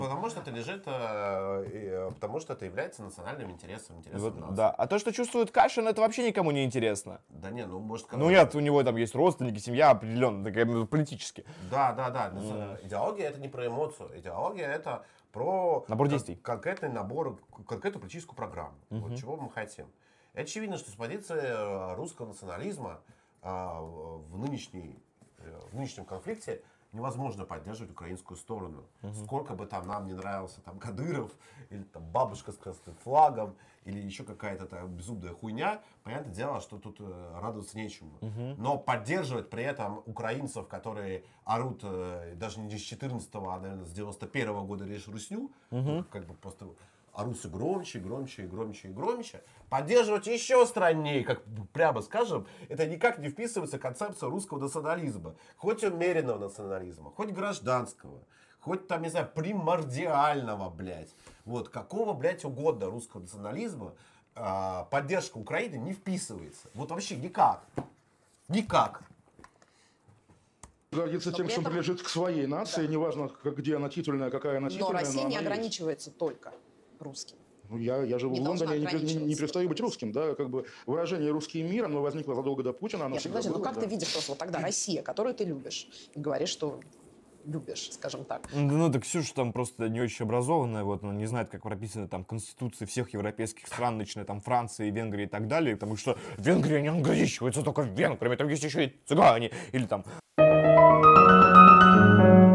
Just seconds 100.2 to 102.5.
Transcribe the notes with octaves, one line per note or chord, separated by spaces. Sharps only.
D#3 D#5
D#5
D#3 E5
B5
A#3 C#6
D#6
F#3 E6
F#6
F#3 E6
D#6
F#3 E6
F#6
G#2
F#3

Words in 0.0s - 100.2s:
Потому, что это лежит, э, э, потому что это является национальным интересом, интересом Вот, нации. да. А то, что чувствует Кашин, это вообще никому не интересно. Да не, ну может... Ну нет, у него там есть родственники, семья определенно, такая ну, политически. Да, да, да. Наци- Идеология это не про эмоцию. Идеология это про Набор действий. конкретный набор, конкретную политическую программу. Вот чего мы хотим. И очевидно, что с позиции э, русского национализма а, в нынешней, в нынешнем конфликте невозможно поддерживать украинскую сторону. Сколько бы там нам не нравился там Кадыров, или там бабушка с красным флагом, или еще какая-то там безумная хуйня, понятное дело, что тут э, радоваться нечему. Но поддерживать при этом украинцев, которые орут э, даже не с 14 а, наверное, с 91 года лишь русню, ну, как бы просто орут все громче, громче, и громче и громче. Поддерживать еще страннее, как прямо скажем, это никак не вписывается в концепцию русского национализма. Хоть умеренного национализма, хоть гражданского, хоть там, не знаю, примордиального, блядь. Вот, какого, блядь, угодно русского национализма а, поддержка Украины не вписывается. Вот вообще никак. Никак. гордится Но тем, что он этом- принадлежит к своей нации, неважно, как- где она титульная, какая она Но титульная. Россия не она есть. ограничивается только русским. Ну, я, я живу не в Лондоне, я не, не- перестаю быть русским, да, как бы выражение «русский мир», оно возникло задолго до Путина, оно Нет, всегда подожди, ну было, как да. ты видишь просто вот тогда Россия, которую ты любишь, и говоришь, что любишь, скажем так. Ну, ну, так Ксюша там просто не очень образованная, вот, она не знает, как прописаны там конституции всех европейских стран, начиная там Франции, Венгрии и так далее, потому что Венгрия не ограничивается только венграми, там есть еще и цыгане, или там